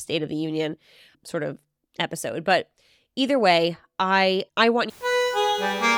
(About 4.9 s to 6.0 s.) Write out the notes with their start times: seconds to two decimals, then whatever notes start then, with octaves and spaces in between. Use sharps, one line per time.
5.04 B4
5.35 G#4
5.60 G3
5.81 A#3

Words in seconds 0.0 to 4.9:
a State of the Union sort of episode. But either way, I I want